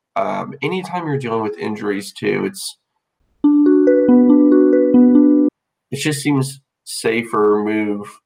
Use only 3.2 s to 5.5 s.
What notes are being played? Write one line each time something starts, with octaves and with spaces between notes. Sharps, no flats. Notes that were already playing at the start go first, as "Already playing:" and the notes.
D4
F#4
B4
B3
D4
F#4
B4
B3
D4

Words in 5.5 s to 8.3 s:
it just seems safer move